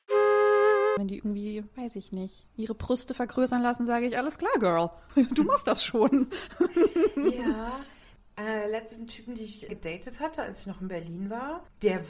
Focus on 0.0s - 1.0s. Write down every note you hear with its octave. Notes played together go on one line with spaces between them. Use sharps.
G#4 C5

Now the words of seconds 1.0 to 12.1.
Wenn die irgendwie, weiß ich nicht, ihre Brüste vergrößern lassen, sage ich, alles klar, Girl. Du machst das schon. ja. Einer der letzten Typen, die ich gedatet hatte, als ich noch in Berlin war, der